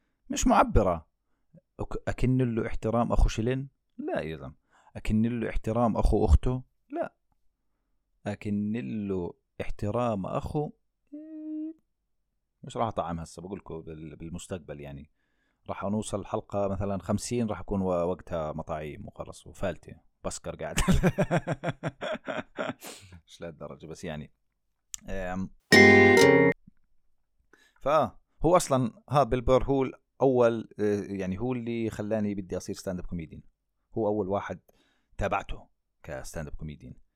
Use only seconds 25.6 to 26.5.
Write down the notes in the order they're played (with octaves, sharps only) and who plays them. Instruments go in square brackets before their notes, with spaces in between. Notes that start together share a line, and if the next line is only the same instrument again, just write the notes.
[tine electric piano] G2 [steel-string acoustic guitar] G#3 B3 F4 [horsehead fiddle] G4 [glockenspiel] A#6 C7
[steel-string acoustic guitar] F2 A2 C#3 [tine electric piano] A#4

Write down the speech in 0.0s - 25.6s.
مش معبرة. أكن له احترام أخو شلن؟ لا يا زلمة. أكن له احترام أخو أخته؟ لا. أكن له احترام أخو مش راح أطعم هسه بقول لكم بالمستقبل يعني. راح نوصل حلقة مثلا خمسين راح يكون وقتها مطاعيم وخلص وفالته بسكر قاعد. مش لهالدرجة بس يعني.